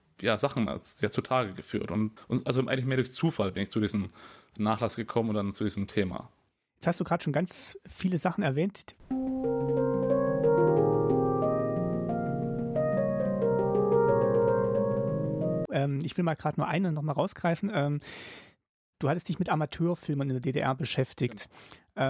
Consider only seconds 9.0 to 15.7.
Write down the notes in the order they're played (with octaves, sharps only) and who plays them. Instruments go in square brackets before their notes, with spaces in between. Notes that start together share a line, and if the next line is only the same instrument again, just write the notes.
[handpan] C4
C4
C#3 A#4
C#3
A#4
C4 C5
G3
C5
C4 C#5
D#3
D#3 A#4
D#3 F4
G4
A#2 G#4
A#2
C4 G4
A#2
A#3 D#5
A#2
F3
A#3
A#3 F5
C#3
A#3
A#3
C#3 D#5
G3
C#5
A#3
C5
G3
C3 A#4
C3 G4
G3 G#4
C3 A#4
A#2 C#5
G3 C5
A#4
A#2
C5
G3
C5
G#3 C#5
C3
C#5
D#3
C3
F3 D#5